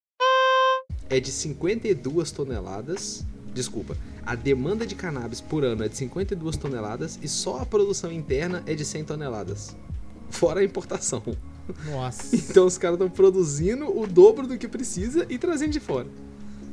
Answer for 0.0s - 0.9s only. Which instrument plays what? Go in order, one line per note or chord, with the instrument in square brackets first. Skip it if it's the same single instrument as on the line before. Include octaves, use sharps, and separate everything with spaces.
[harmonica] C5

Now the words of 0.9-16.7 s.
é de 52 toneladas Desculpa. A demanda de cannabis por ano é de 52 toneladas e só a produção interna é de 100 toneladas. Fora a importação. Nossa. Então os caras estão produzindo o dobro do que precisa e trazendo de fora.